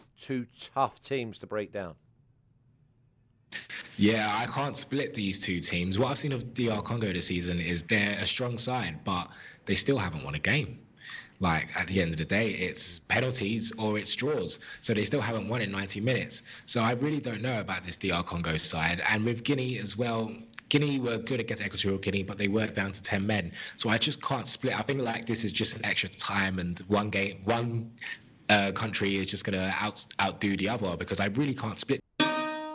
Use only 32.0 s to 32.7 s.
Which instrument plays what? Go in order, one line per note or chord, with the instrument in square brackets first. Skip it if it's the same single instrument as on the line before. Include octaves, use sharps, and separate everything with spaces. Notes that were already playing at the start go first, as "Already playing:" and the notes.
[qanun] D#4